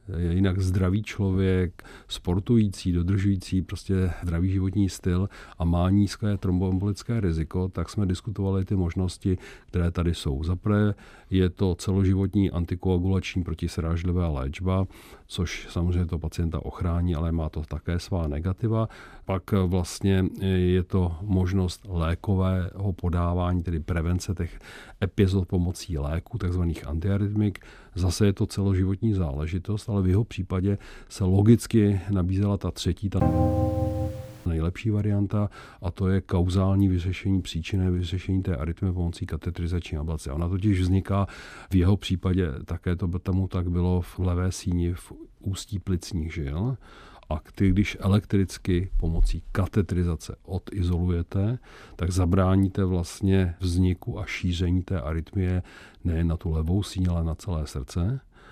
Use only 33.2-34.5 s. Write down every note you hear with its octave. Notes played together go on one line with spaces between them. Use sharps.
E2 G#2 B2 D#4 C5 G5